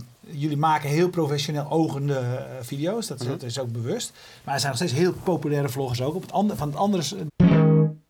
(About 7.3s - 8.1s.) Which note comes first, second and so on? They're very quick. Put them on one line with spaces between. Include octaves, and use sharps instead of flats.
F3 C#4 G#3 D#3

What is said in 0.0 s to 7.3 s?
jullie maken heel professioneel ogende video's, dat, mm-hmm. dat, is ook bewust. Maar er zijn nog steeds heel populaire vloggers ook op het andere, van het andere